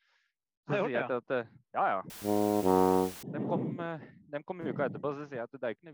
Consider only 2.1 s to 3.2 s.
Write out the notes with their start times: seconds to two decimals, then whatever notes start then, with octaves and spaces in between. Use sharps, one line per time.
2.24 G#2
2.63 F#2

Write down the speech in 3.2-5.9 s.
De kom, eh, de kom uka etterpå så sier jeg at det er ikke noe